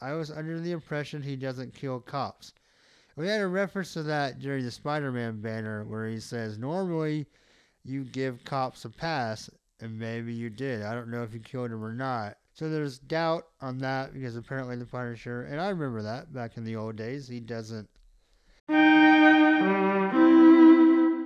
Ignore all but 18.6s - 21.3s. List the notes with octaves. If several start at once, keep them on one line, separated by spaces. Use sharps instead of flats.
D#4 G5
G3
C4 E4